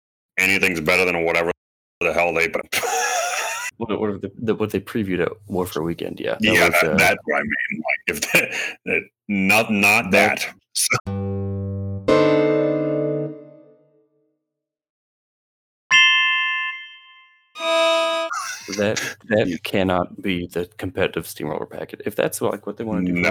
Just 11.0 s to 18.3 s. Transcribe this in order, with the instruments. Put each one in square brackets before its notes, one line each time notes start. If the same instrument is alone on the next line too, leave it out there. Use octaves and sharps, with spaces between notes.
[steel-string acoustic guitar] G2
D3 B3 D4 D#4 A4 C5
[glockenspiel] C6 A6 C7 E7 F7 G7
[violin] E4 D#6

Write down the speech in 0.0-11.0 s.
anything's better than whatever the hell they put. what, what, the, the, what they previewed at Warfare Weekend. Yeah, that yeah, was, that, uh, that's what I mean. Like if that, that not not That- that.